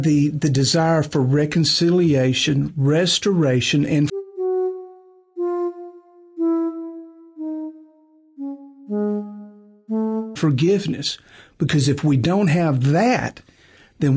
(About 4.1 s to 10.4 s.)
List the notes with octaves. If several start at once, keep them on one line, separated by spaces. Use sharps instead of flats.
G4
F#4
F4
E4
D#4
C#4
G#3
A3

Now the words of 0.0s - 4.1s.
the, the desire for reconciliation, restoration, and